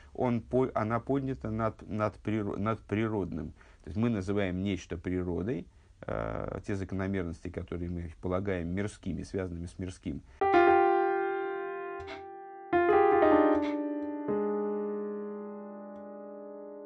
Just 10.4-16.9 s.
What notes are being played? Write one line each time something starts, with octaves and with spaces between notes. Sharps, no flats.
G4
F4
G4
F4
G#4
G4
F4
D#4
D4
G#3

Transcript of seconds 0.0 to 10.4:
он, она поднята над, над, над природным. То есть мы называем нечто природой, э, те закономерности, которые мы полагаем мирскими, связанными с мирским.